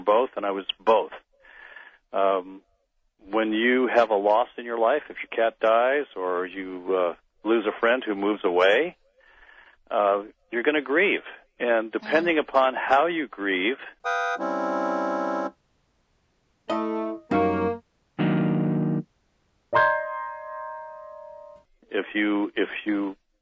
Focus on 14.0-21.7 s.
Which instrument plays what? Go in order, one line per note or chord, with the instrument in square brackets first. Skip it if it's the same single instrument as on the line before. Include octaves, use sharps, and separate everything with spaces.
[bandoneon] B4 F5 G5 D#6
G3 C4 C#4 E4
[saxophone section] A3 [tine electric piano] E4 [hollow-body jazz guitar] D#5
[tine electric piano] F#2 F#3 C#6 [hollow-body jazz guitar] G3 C#4 D#4 [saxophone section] A#3
[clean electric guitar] D#3 F#3 A#3 D4 D#4
[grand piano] D5 D#5 A#5 C6 G6 G#6